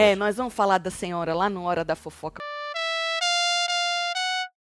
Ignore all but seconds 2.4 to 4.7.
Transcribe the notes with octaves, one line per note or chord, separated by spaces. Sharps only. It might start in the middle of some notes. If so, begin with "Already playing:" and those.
Already playing: D5
E5
F5
F5
F#5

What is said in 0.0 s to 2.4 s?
É, hoje. nós vamos falar da senhora lá no Hora da Fofoca.